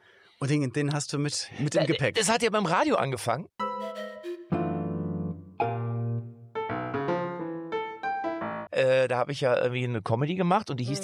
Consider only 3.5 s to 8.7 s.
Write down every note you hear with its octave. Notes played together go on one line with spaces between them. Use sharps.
G#3 B4 C5 B5 E6
E5
D#5
F4
F#2 E3 A3 D4 F4
A#2 G4 A#4 F5 G#5
A4
B1
C#3
F3
E3
A4
G5
E4
A1